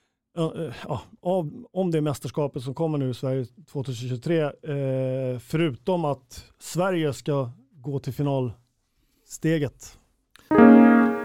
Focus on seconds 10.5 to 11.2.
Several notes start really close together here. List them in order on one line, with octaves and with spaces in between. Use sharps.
D#4 G#4 A#3 C#4